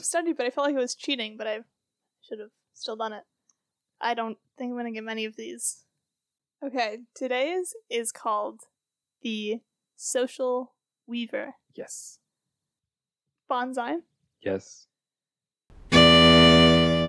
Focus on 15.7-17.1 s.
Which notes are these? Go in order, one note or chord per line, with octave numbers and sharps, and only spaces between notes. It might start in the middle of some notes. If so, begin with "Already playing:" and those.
E2 D5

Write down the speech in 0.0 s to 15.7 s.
have studied, but I felt like it was cheating, but I should have still done it. I don't think I'm going to get many of these. Okay, today's is called the Social Weaver Yes. Bonsai. Yes.